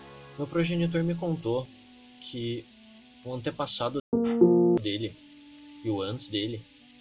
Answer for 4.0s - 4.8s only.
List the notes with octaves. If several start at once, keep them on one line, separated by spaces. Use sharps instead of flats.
A#3
F3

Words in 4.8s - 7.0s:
dele e o antes dele